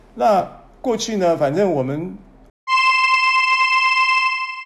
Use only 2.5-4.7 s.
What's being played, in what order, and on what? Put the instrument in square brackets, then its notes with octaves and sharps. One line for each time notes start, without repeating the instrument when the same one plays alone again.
[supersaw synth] C6 E7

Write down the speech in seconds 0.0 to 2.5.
那过去呢？反正我们。